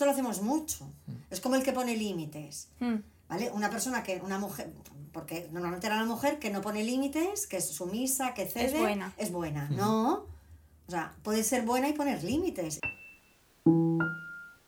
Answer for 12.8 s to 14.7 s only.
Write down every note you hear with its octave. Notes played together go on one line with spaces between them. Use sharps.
E7
E3
F6